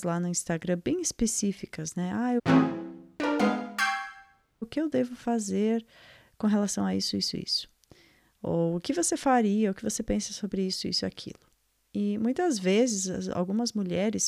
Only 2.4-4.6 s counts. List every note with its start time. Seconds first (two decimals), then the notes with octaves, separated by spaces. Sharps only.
2.46 A2 E3 F#3 C4 E4 G#4
3.20 D4 A#4
3.39 G#3 B3 F5
3.78 G5 C#6 E6 G6 G#6 C7